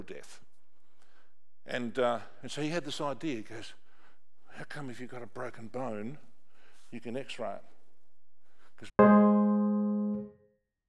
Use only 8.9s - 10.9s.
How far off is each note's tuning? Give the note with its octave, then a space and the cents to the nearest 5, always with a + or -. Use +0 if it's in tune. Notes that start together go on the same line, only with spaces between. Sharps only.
G#3 +0 G#4 +0 C5 +0